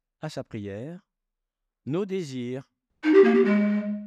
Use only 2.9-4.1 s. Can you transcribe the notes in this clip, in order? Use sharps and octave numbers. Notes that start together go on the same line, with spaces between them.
D#4
G4
A#3
G4
G#3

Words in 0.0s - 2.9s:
à sa prière, nos désirs